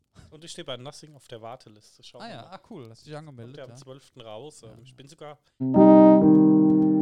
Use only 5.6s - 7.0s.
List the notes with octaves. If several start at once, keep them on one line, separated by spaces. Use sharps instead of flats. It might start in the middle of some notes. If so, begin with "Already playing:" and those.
Already playing: C3
G3 D#4
D#3